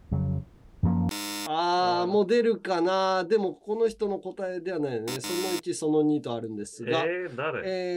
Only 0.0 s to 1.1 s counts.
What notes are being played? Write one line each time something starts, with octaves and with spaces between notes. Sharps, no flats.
F2 C#3 F#3
F#2 F3 A#3 C#4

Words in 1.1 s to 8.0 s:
ああ、もう出るかな。でもこの人の答えではないよね。その1、その2とあるんですが。えー、誰？